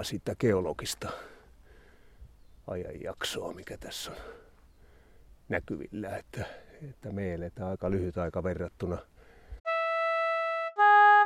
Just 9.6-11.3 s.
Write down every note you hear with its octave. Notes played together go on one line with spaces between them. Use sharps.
E5
G#4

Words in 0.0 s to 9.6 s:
sitä geologista ajanjaksoa, mikä tässä on näkyvillä, että, että me eletään aika lyhyt aika verrattuna